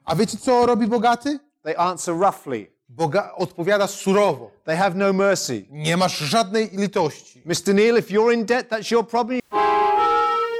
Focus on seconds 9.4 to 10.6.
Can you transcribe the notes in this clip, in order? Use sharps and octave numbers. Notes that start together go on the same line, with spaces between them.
E4 G4 G#4 G#5 C6
A#4 E6